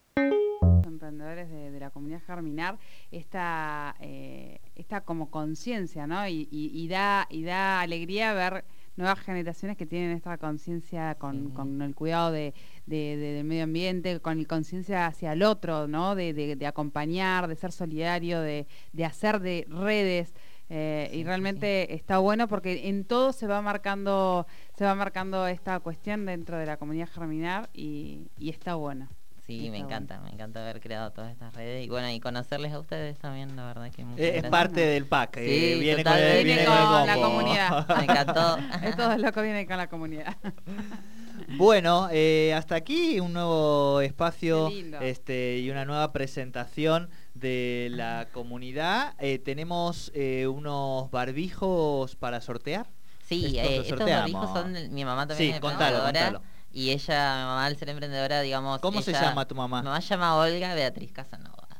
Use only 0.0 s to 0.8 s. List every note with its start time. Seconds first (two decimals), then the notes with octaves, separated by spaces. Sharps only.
0.17 C#4
0.31 G#4
0.62 F2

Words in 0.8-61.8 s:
emprendedores de, la comunidad Germinar, esta, eh, esta como conciencia, ¿no? Y, da, y da alegría ver nuevas generaciones que tienen esta conciencia con, el cuidado de, del medio ambiente, con conciencia hacia el otro, ¿no? De, acompañar, de ser solidario, de, hacer de redes. Eh, y realmente está bueno porque en todo se va marcando se va marcando esta cuestión dentro de la comunidad Germinar y, está bueno. Sí, me encanta, me encanta haber creado todas estas redes y bueno, y conocerles a ustedes también, la verdad que eh, Es parte del pack, eh, sí, viene, con, viene con, la comunidad. me encantó. es todo lo que viene con la comunidad. Bueno, hasta aquí un nuevo espacio este, y una nueva presentación de la comunidad. Eh, tenemos eh, unos barbijos para sortear. Sí, eh, estos barbijos son mi mamá también es emprendedora. Y ella, mi mamá al ser emprendedora, digamos... ¿Cómo se llama tu mamá? Mi mamá se llama Olga Beatriz Casanova.